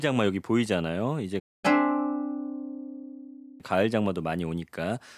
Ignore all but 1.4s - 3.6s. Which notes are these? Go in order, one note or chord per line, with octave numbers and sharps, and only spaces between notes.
C4 D4 E5 G#5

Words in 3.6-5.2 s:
가을 장마도 많이 오니까